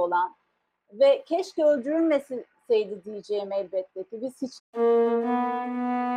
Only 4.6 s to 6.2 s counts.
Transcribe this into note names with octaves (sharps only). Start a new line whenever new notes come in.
A#3
B3
B3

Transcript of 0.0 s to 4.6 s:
olan ve keşke öldürülmeseydi diyeceğim elbette ki biz hiç